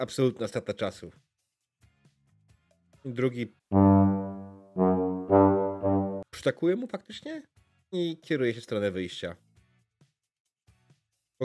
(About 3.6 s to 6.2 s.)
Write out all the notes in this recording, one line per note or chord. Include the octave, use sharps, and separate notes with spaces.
G2
F#2
G2
G2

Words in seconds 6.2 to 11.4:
przytakuje mu faktycznie i kieruje się w stronę wyjścia. Po